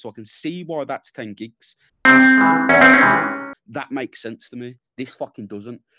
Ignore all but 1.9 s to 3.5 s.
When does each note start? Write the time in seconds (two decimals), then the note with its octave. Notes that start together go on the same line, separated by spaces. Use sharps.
2.05 C3 C4
2.37 E3 G#3
2.69 E2 C#4
2.81 C4
2.93 C#4
3.01 C3 E3 G#3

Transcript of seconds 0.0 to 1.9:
So I can see why that's ten gigs.